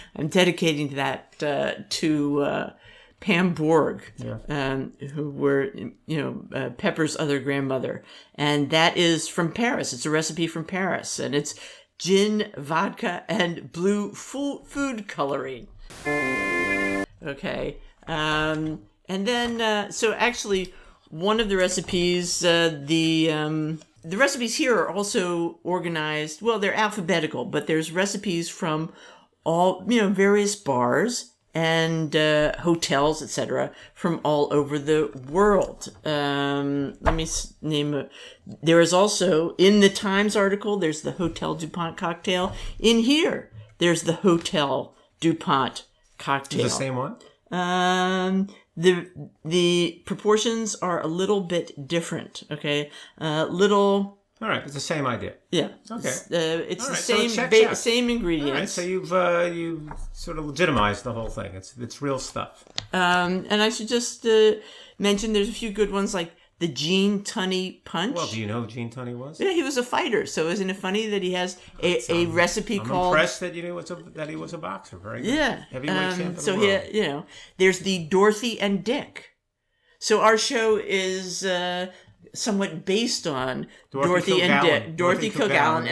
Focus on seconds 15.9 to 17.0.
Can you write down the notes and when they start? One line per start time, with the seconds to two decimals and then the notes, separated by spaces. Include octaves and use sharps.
16.06 D3 F4
16.21 C3
16.36 G2
16.51 F2
16.65 G2